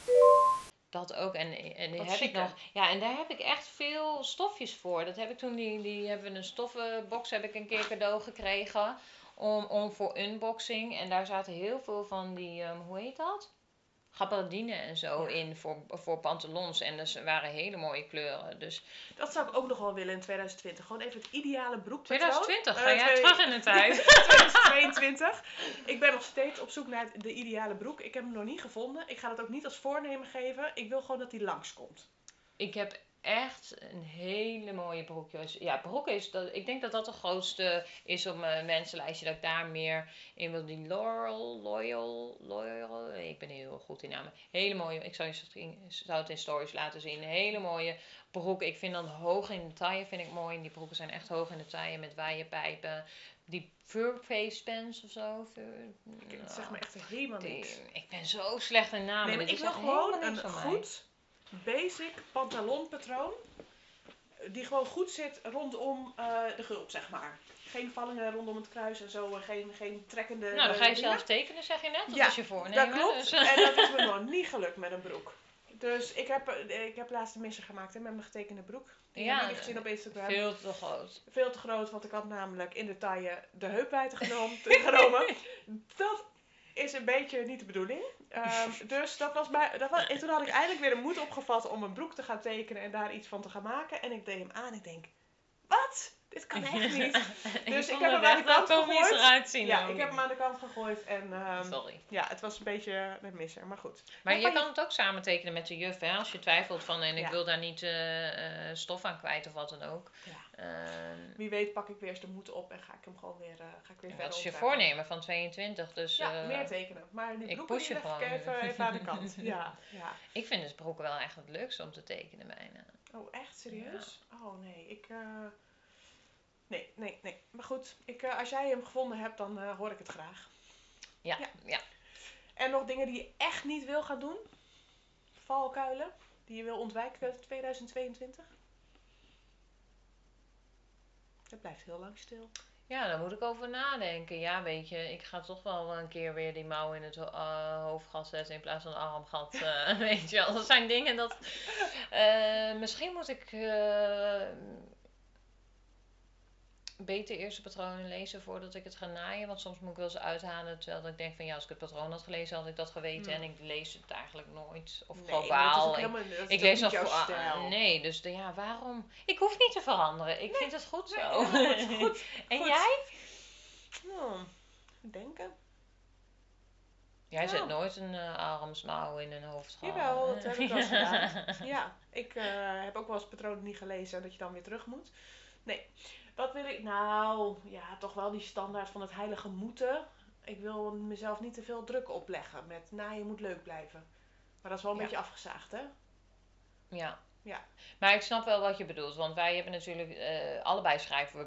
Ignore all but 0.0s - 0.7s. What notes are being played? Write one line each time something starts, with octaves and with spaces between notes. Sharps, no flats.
B4
D5
C6